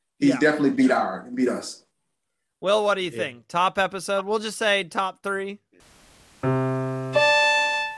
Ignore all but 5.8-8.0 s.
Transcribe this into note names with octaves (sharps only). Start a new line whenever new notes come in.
C3
D5 A5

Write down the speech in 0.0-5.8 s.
He's Yeah. definitely beat our and beat us. Will, what do you Yeah. think? Top episode? We'll just say top three.